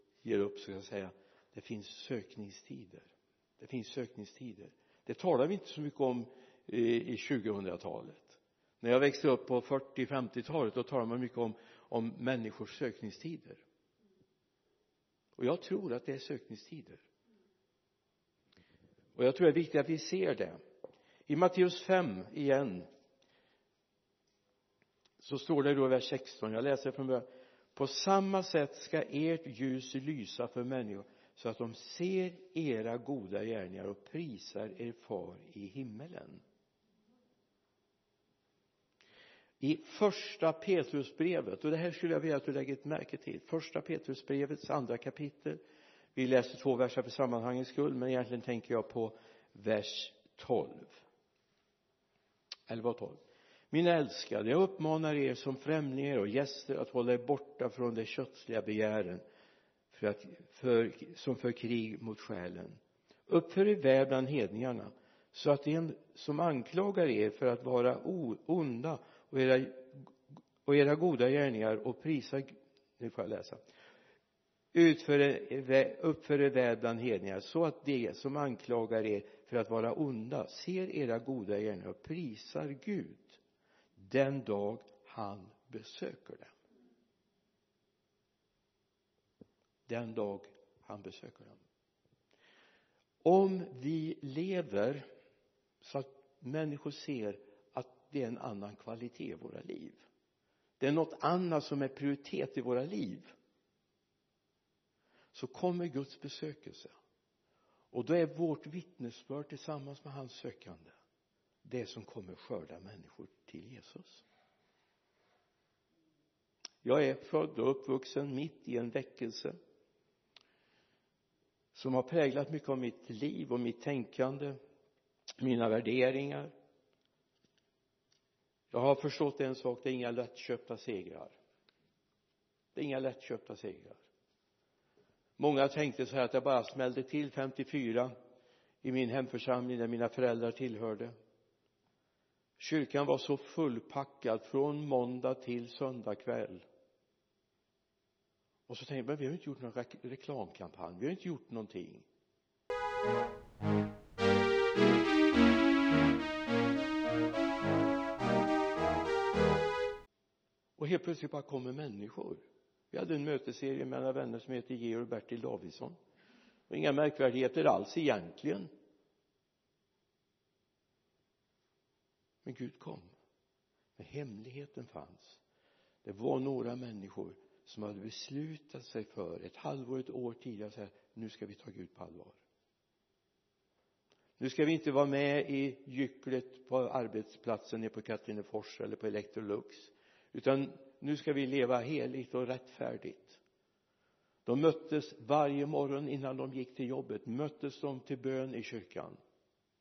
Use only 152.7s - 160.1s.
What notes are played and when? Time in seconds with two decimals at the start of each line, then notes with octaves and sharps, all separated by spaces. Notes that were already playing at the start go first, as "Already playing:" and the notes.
Already playing: G#4 B4
153.03 A#2 G#3
153.59 G#2 D#3 G#3
154.17 G2 G3 A#3 G4 A#4
154.74 B2 G3 A#3 E4 G#4
155.03 D#4 G4
155.32 D#2 D#3 A#3 C#4 E4
155.89 E2 D#3 A#3
156.18 D#4
156.46 A#2 A#3 C#4
156.75 D#4
157.03 A#2 A#3
157.32 C#4 E4
157.60 G#2 D#3 G#3
158.18 B2 G3 A#3 D#4 G4
158.47 D#4 G4
158.75 E2 D#3 A#3 E4 G#4
159.04 G4 A#4
159.32 D#2 D#3 G3 A#3 G#4 B4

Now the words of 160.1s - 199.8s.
Och helt plötsligt bara kommer människor. Vi hade en mötesserie med några vänner som heter Georg och Bertil Davidsson. Och inga märkvärdigheter alls egentligen. Men Gud kom. Men hemligheten fanns. Det var några människor som hade beslutat sig för ett halvår, ett år tidigare så här, nu ska vi ta Gud på allvar. Nu ska vi inte vara med i gycklet på arbetsplatsen nere på Katrinefors eller på Electrolux utan nu ska vi leva heligt och rättfärdigt. De möttes varje morgon innan de gick till jobbet möttes de till bön i kyrkan.